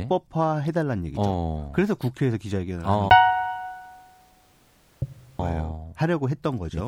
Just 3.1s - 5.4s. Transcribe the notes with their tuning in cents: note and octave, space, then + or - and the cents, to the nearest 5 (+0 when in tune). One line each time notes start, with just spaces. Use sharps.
F#5 +0 A#5 +10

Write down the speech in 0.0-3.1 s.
입법화 해달라는 얘기죠. 어. 그래서 국회에서 기자회견을 하는 어.